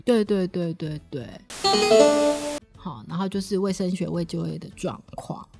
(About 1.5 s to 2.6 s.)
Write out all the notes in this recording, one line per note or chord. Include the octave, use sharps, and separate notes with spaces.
G4
G#3
G#4
A3
D4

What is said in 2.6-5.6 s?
好，然后就是卫生学位就业的状况。